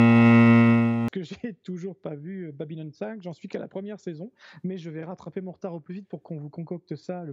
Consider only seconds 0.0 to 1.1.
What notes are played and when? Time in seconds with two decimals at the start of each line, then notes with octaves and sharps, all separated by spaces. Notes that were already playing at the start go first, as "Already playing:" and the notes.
Already playing: A#2